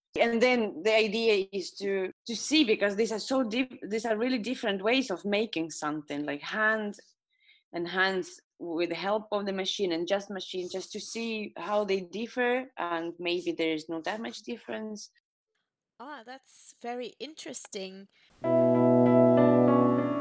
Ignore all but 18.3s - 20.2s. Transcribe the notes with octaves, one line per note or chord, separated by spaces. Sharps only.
B2 E4
E4
E4
D4
C#4
D4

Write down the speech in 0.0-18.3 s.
And then the idea is to to see because these are so deep. These are really different ways of making something, like hand and hands with the help of the machine and just machine, just to see how they differ and maybe there is not that much difference. Ah, that's very interesting.